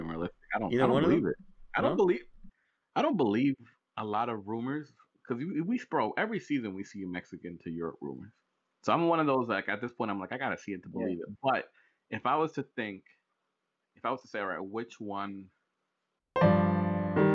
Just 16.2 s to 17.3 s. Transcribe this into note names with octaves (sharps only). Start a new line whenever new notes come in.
C5
G2 F3 D5
D#3 G3